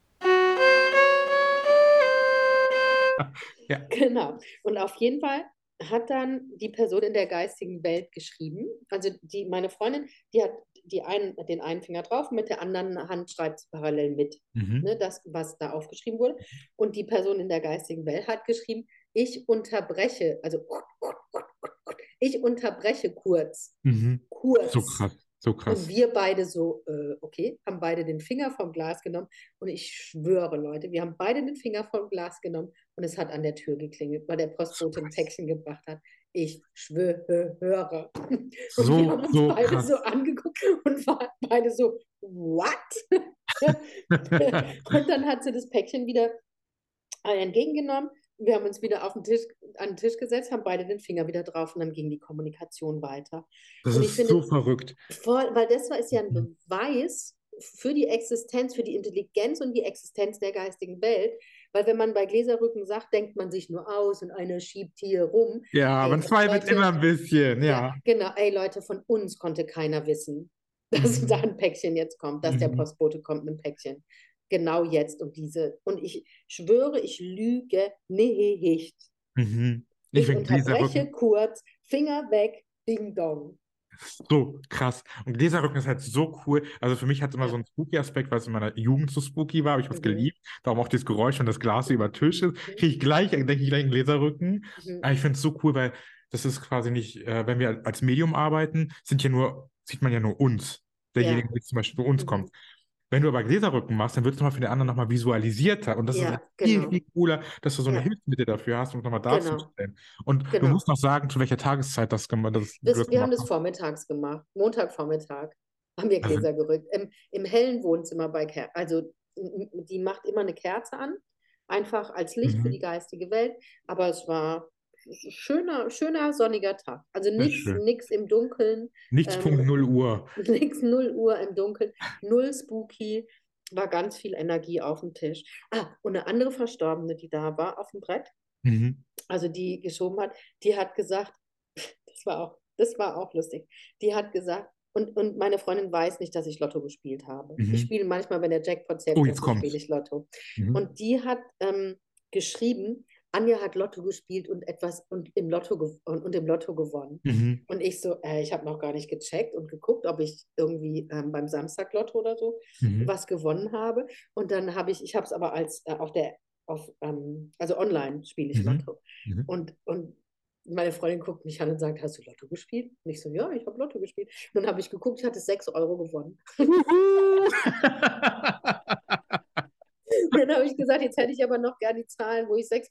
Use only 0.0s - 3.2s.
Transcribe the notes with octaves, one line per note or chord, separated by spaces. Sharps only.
F#4
C5
C#5
C#5
D5
C5
C5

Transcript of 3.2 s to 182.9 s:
Ja. Genau. Und auf jeden Fall hat dann die Person in der geistigen Welt geschrieben. Also die, meine Freundin, die hat die einen, den einen Finger drauf, mit der anderen Hand schreibt sie parallel mit. Mhm. ne, das, was da aufgeschrieben wurde. Und die Person in der geistigen Welt hat geschrieben, ich unterbreche, also ich unterbreche kurz, Mhm. kurz. So krass, so Und krass. wir beide so, äh, okay, haben beide den Finger vom Glas genommen. Und ich schwöre, Leute, wir haben beide den Finger vom Glas genommen und es hat an der Tür geklingelt, weil der Postbote ein Päckchen gebracht hat. Ich schwöre. Und So, wir haben uns so beide krass. so angeguckt und waren beide so, what? Und dann hat sie das Päckchen wieder äh, entgegengenommen. Wir haben uns wieder auf den Tisch, an den Tisch gesetzt, haben beide den Finger wieder drauf und dann ging die Kommunikation weiter. Das ist finde- so verrückt. Voll, weil das war, ist ja ein Mhm. Beweis für die Existenz, für die Intelligenz und die Existenz der geistigen Welt. Weil wenn man bei Gläserrücken sagt, denkt man sich nur aus und einer schiebt hier rum. Ja, Ey, man zweifelt Leute, immer ein bisschen, ja. Genau, ey Leute, von uns konnte keiner wissen, dass Mhm. da ein Päckchen jetzt kommt, dass der Mhm. Postbote kommt mit einem Päckchen. Genau jetzt und diese. Und ich schwöre, ich lüge nicht. Mhm. Ich Ich unterbreche kurz, Finger weg, Ding Dong. so krass. Und Gläserrücken ist halt so cool. Also für mich hat es immer Ja. so einen Spooky-Aspekt, weil es in meiner Jugend so spooky war. Aber ich habe es Mhm. geliebt. Darum auch dieses Geräusch, wenn das Glas über den Tisch ist, kriege ich gleich, denke ich gleich an Gläserrücken. Mhm. Aber ich finde es so cool, weil das ist quasi nicht, äh, wenn wir als Medium arbeiten, sind ja nur, sieht man ja nur uns. Derjenige, Ja. der zum Beispiel bei uns Mhm. kommt. Wenn du aber Gläserrücken machst, dann wird es nochmal für den anderen nochmal visualisierter. Und das ist Ja, halt viel, genau. viel cooler, dass du so eine Ja. Hilfsmittel dafür hast, um es nochmal Genau. darzustellen. Und du Genau. musst noch sagen, zu welcher Tageszeit das gemacht das, du Das, das wir haben das vormittags gemacht, Montagvormittag haben wir Also- Gläser gerückt. Im, im hellen Wohnzimmer bei Ker also die macht immer eine Kerze an, einfach als Licht für Mhm. die geistige Welt. Aber es war schöner, schöner sonniger Tag. Also nichts im Dunkeln, Nichts Ähm, Punkt 0 Uhr. nichts 0 Uhr im Dunkeln, null spooky, war ganz viel Energie auf dem Tisch. Ah, und eine andere Verstorbene, die da war auf dem Brett, Mhm. also die geschoben hat, die hat gesagt, das war auch, das war auch lustig, die hat gesagt, und, und meine Freundin weiß nicht, dass ich Lotto gespielt habe. Mhm. Ich spiele manchmal, wenn der Jackpot zählt, Oh, spiele ich Lotto. Mhm. Und die hat ähm, geschrieben, Anja hat Lotto gespielt und etwas und im Lotto und, im Lotto gewonnen. Mhm. Und ich so, äh, ich habe noch gar nicht gecheckt und geguckt, ob ich irgendwie ähm, beim Samstag-Lotto oder so Mhm. was gewonnen habe. Und dann habe ich, ich habe es aber als äh, auf der, auf, ähm, also online spiele ich Mhm. Lotto. Mhm. Und, und meine Freundin guckt mich an und sagt, hast du Lotto gespielt? Und ich so, ja, ich habe Lotto gespielt. Und dann habe ich geguckt, ich hatte 6 Euro gewonnen. Dann habe ich gesagt, jetzt hätte ich aber noch gern die Zahlen, wo ich 6